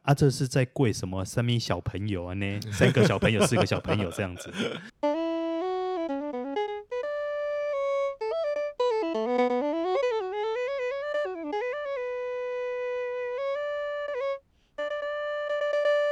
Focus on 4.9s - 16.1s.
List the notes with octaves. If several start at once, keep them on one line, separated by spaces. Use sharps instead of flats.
D4
E4
F#4
E4
C#4
D4
B3
C#4
G#4
G#4
B4
D5
C#5
A4
E5
D5
D5
B4
A4
E4
A3
B3
B3
B3
D4
E4
F#4
C#5
B4
A4
F#4
G#4
A4
B4
C#5
B4
C#5
D5
D5
F#4
E4
D4
G#4
B4
D5
C#5
B4
C#5
D5
D5
B4
C#5
D5
D5
D5
D5
D5
D5
D5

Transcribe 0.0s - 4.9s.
啊，这是在贵什么？三名小朋友啊？呢，三个小朋友，四个小朋友这样子。